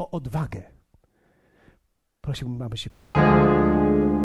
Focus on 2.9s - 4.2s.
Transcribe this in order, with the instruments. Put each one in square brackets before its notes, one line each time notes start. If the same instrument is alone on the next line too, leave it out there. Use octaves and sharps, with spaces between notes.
[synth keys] D2 D3 F3 G#3 G#4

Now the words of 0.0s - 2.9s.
o odwagę. Prosiłbym, abyście